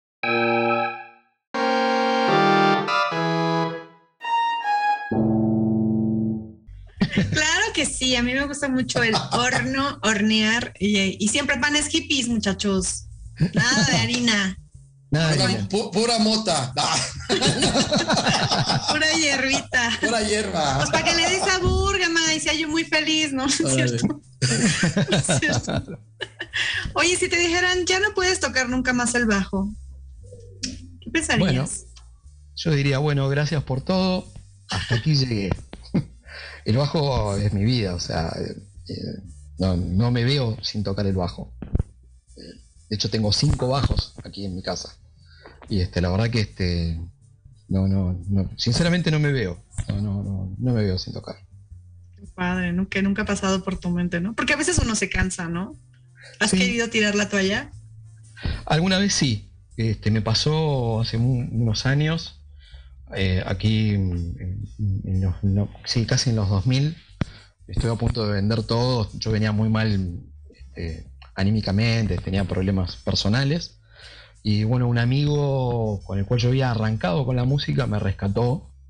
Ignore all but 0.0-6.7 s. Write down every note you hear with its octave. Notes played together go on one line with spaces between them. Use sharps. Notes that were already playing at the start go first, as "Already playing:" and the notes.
A#2 G5 G#5 E6
A#3 C#4 C5 G5
D#3 G3 F4 G4 A4
D5 F5 B5 D#6 E6
E3 G#4 B4
A#5
G#5
F1 A2